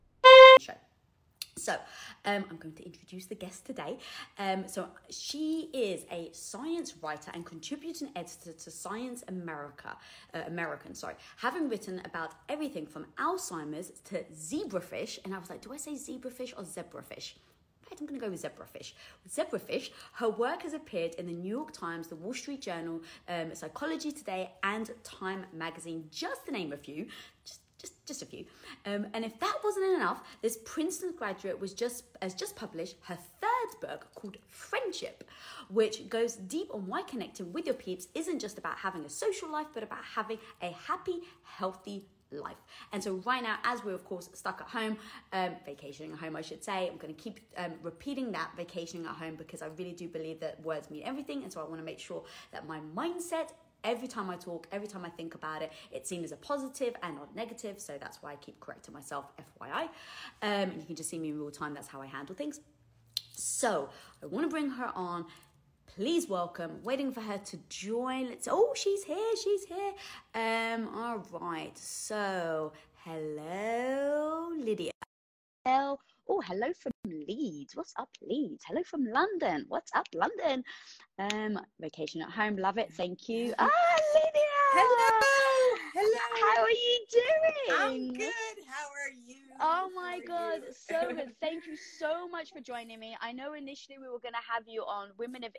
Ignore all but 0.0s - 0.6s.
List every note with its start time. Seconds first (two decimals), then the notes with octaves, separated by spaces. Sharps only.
0.25 C5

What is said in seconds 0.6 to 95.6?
show. So, um, I'm going to introduce the guest today. Um, so, she is a science writer and contributing editor to Science America, uh, American, sorry, having written about everything from Alzheimer's to zebrafish. And I was like, do I say zebrafish or zebrafish? Right, I'm going to go with zebrafish. With zebrafish, her work has appeared in the New York Times, the Wall Street Journal, um, Psychology Today, and Time Magazine, just to name a few. Just just a few. Um, and if that wasn't enough, this Princeton graduate was just has just published her third book called Friendship, which goes deep on why connecting with your peeps isn't just about having a social life, but about having a happy, healthy life. And so right now, as we're of course stuck at home, um, vacationing at home, I should say, I'm going to keep um, repeating that vacationing at home because I really do believe that words mean everything. And so I want to make sure that my mindset every time I talk, every time I think about it, it's seen as a positive and not negative. So that's why I keep correcting myself, FYI. Um, and you can just see me in real time. That's how I handle things. So I want to bring her on. Please welcome, waiting for her to join. Let's. Oh, she's here. She's here. Um. All right. So, hello, Lydia. Hello. Oh, hello from Leeds. What's up, Leeds? Hello from London. What's up, London? Um, vacation at home. Love it. Thank you. Ah, Lydia. Hello. Hello. How are you doing? I'm good. How are you? Oh my god, you? so good. Thank you so much for joining me. I know initially we were going to have you on Women of